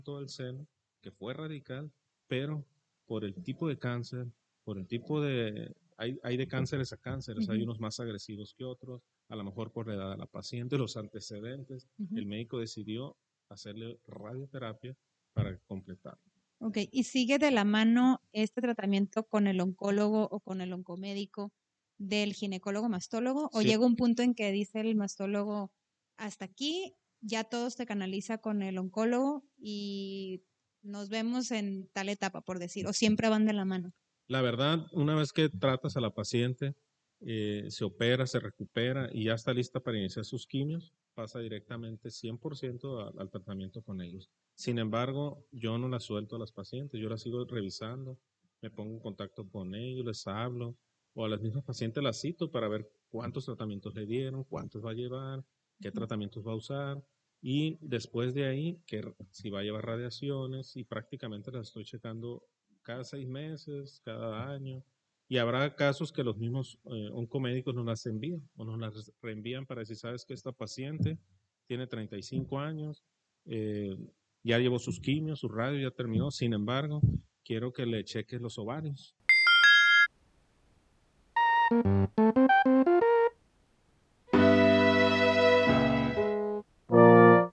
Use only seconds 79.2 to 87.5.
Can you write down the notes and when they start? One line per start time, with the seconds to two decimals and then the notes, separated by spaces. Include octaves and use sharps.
79.29 C7
79.47 F6
79.64 G#6
81.36 A#5
81.71 A#3
81.85 G2
82.18 A3
82.36 C4
82.49 G5
82.66 C4
82.86 F4
83.01 A#4
84.33 G2 B3 B4 E5
85.67 C#2 A#2
86.17 G#3
86.92 A#2 F3 A#4 D5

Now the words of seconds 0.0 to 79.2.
todo el seno, que fue radical, pero por el tipo de cáncer, por el tipo de... Hay, hay de cánceres a cánceres, hay unos más agresivos que otros, a lo mejor por la edad de la paciente, los antecedentes. El médico decidió hacerle radioterapia para completar. Ok, ¿y sigue de la mano este tratamiento con el oncólogo o con el oncomédico del ginecólogo mastólogo? ¿O llega un punto en que dice el mastólogo, hasta aquí ya todo se canaliza con el oncólogo y nos vemos en tal etapa, por decir, o siempre van de la mano? La verdad, una vez que tratas a la paciente, eh, se opera, se recupera y ya está lista para iniciar sus quimios, pasa directamente 100% al, tratamiento con ellos. Sin embargo, yo no la suelto a las pacientes, yo las sigo revisando, me pongo en contacto con ellos, les hablo, o a las mismas pacientes las cito para ver cuántos tratamientos le dieron, cuántos va a llevar, qué tratamientos va a usar, y después de ahí, que si va a llevar radiaciones y prácticamente las estoy checando cada seis meses, cada año. Y habrá casos que los mismos eh, oncomédicos nos las envían o nos las reenvían para decir, sabes que esta paciente tiene 35 años, eh, ya llevó sus quimios, su radio ya terminó, sin embargo, quiero que le cheques los ovarios,